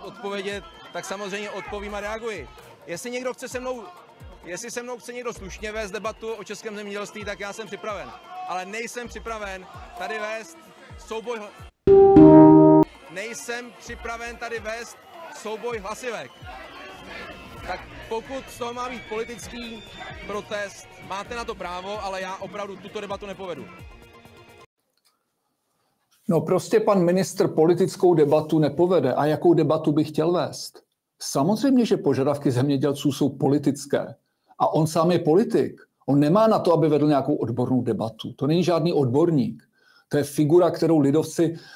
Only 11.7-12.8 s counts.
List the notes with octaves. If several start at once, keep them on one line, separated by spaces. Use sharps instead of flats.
G4
D#4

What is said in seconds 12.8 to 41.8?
nejsem připraven tady vést souboj hlasivek. Tak pokud z toho má být politický protest, máte na to právo, ale já opravdu tuto debatu nepovedu. No prostě pan ministr politickou debatu nepovede. A jakou debatu by chtěl vést? Samozřejmě, že požadavky zemědělců jsou politické. A on sám je politik. On nemá na to, aby vedl nějakou odbornou debatu. To není žádný odborník. To je figura, kterou lidovci